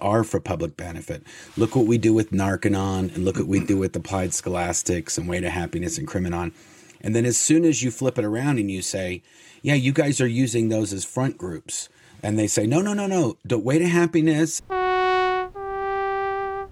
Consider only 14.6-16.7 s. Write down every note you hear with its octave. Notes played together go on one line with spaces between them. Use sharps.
F#4
G4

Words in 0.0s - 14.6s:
are for public benefit. Look what we do with Narconon and look what we do with Applied Scholastics and Way to Happiness and Criminon. And then as soon as you flip it around and you say, yeah, you guys are using those as front groups. And they say, no, no, no, no. The Way to Happiness